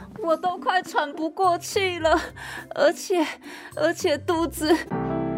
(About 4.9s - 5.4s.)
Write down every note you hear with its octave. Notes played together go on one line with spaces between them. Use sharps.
C2 C3 E3 A3 G4
E4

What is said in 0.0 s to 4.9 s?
我都快喘不过气了，而且，而且肚子